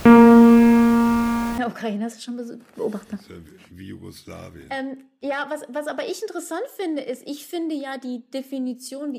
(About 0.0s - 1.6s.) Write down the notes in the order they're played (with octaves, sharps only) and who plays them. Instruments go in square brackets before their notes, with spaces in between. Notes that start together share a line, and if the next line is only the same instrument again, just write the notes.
[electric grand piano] A#3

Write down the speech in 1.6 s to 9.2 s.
Ja, Ukraine hast du schon beobachtet. Wie Jugoslawien. Ähm, ja, was, was aber ich interessant finde, ist, ich finde ja die Definition, wie